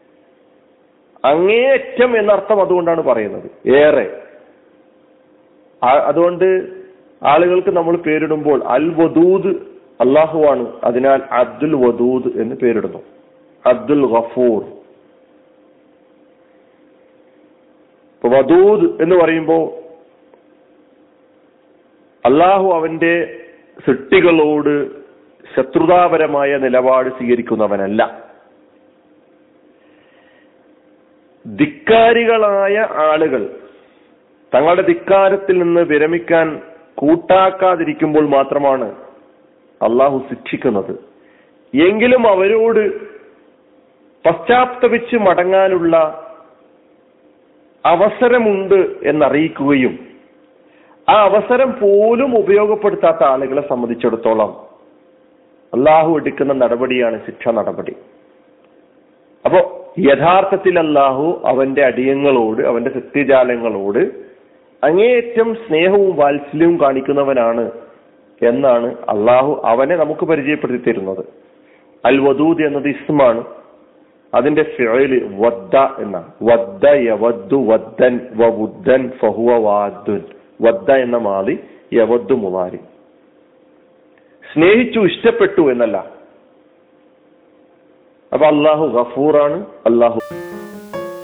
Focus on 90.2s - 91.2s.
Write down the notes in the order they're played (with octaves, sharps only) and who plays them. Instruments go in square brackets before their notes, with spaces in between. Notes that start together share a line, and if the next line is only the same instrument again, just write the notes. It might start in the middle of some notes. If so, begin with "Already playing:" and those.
Already playing: [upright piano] D5
F3
G#3
G#3
F3 C#5